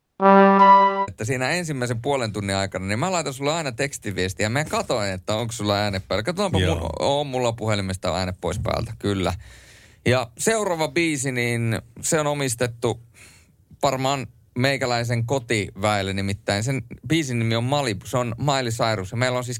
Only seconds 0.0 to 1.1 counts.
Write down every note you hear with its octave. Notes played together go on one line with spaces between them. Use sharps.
G3
B5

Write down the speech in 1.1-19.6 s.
että siinä ensimmäisen puolen tunnin aikana, niin mä laitan sulle aina tekstiviestiä. ja Mä katoin, että onko sulla ääne päällä. Katsotaanpa, Joo. mun, on mulla puhelimesta ääne pois päältä, kyllä. Ja seuraava biisi, niin se on omistettu varmaan meikäläisen kotiväelle, nimittäin sen biisin nimi on Malibu. Se on Miley Cyrus ja meillä on siis